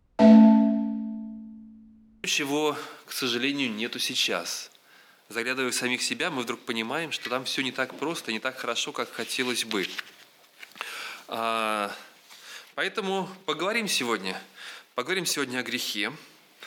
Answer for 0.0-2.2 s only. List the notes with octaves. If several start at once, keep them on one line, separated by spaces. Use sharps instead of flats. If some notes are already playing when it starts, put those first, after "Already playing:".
A3 C#4 B4 E5 A5